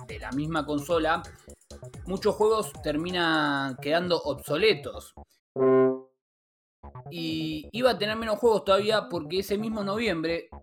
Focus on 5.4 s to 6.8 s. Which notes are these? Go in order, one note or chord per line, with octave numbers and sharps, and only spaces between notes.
C3